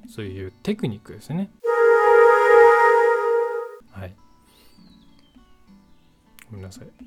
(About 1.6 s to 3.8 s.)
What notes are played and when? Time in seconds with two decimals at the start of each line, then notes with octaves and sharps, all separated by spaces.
1.64 G#4 A#4 B4